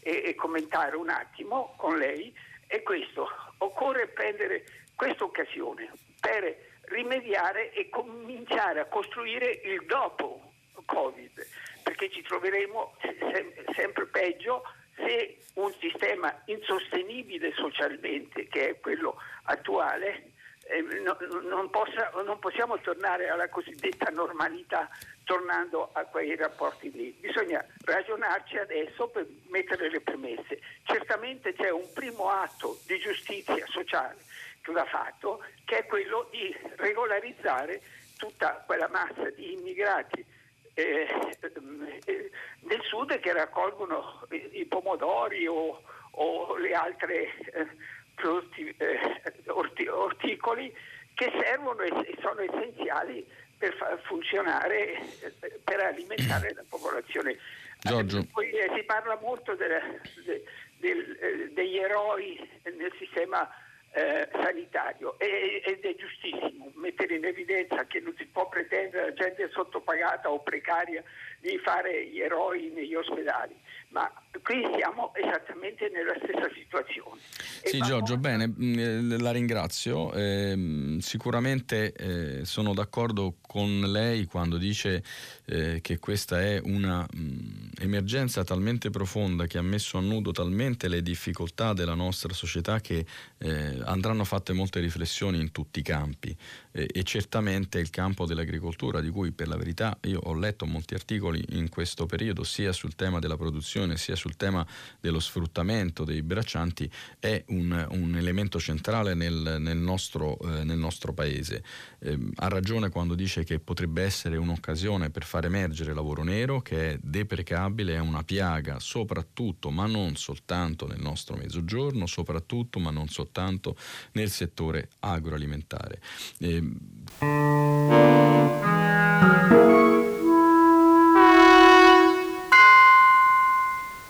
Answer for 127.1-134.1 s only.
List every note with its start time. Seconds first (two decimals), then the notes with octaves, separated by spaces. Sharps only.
127.22 D3
127.90 A#2 B3 D4 D5
128.63 E3 G#3
129.22 F#3 D#6 F6
129.51 A#3 E4 G#4
129.69 C#6
130.19 E4
131.18 F#4
132.52 C6 F#6 C7